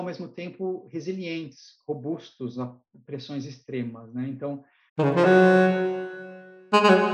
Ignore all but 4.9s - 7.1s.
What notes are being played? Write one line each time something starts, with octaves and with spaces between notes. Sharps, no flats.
D#3
C#3
F3
F#3
G#3
G#3
F#3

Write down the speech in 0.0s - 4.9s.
ao mesmo tempo, resilientes, robustos a pressões extremas. Né? Então,